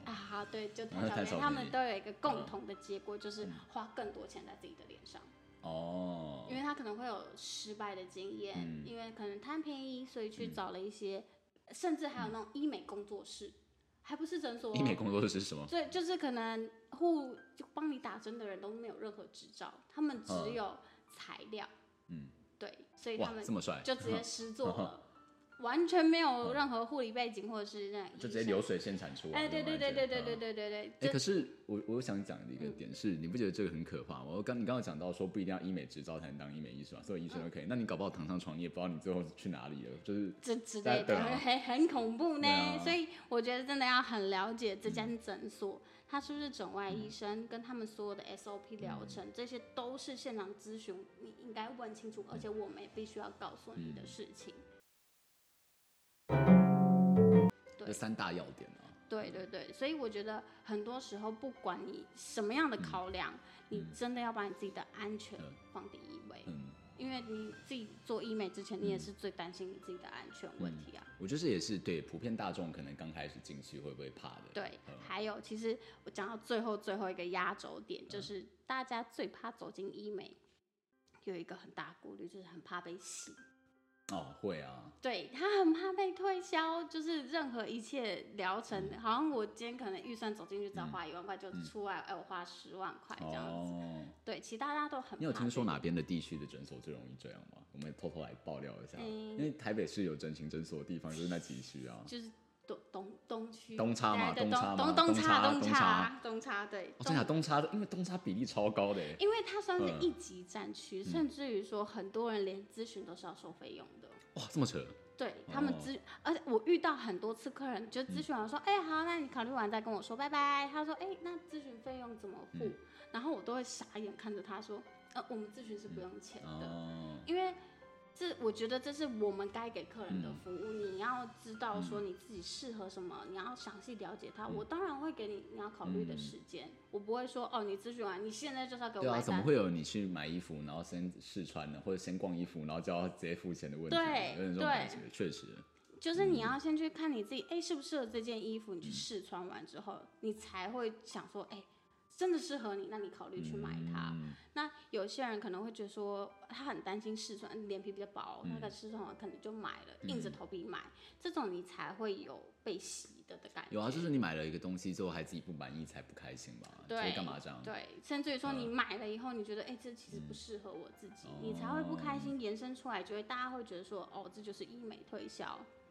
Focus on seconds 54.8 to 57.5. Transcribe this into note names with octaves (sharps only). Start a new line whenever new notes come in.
D#2 C#3 C4 E4 G4 F#6
F#3 G3 C#4 F#4 C5 D5
A2
F3 D4 A#4